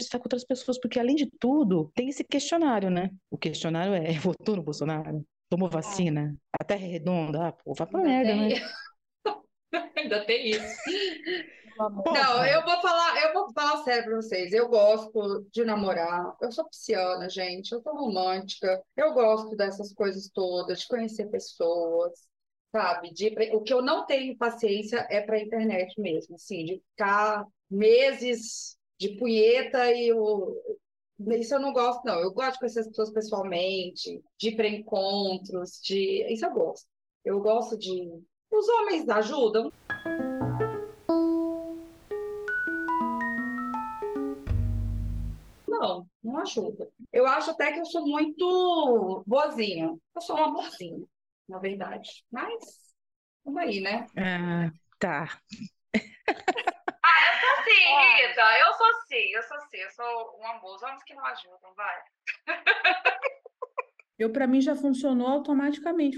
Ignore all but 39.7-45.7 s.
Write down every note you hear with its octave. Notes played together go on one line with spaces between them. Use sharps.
G#6
E4
C4
B1
A4
G#4
E4
G#4
F#6
E4
B5
A#3
A#6
B3
E6
A5
G#4
C#4
G1 D#2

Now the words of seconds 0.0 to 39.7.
estar com outras pessoas, porque além de tudo, tem esse questionário, né? O questionário é: votou no Bolsonaro? Tomou vacina? A terra é redonda? Ah, pô, vai pra merda, né? Ainda tem isso. Não, eu vou falar, eu vou falar sério pra vocês. Eu gosto de namorar. Eu sou pisciana, gente. Eu sou romântica. Eu gosto dessas coisas todas, de conhecer pessoas, sabe? De, o que eu não tenho paciência é pra internet mesmo, assim, de ficar meses de punheta e o. Isso eu não gosto, não. Eu gosto de conhecer as pessoas pessoalmente, de ir para encontros, de. Isso eu gosto. Eu gosto de. Os homens ajudam?